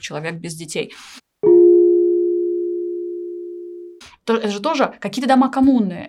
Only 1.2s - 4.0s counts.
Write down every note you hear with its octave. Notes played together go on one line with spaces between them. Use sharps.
F4 G#4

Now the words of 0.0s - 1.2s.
человек без детей.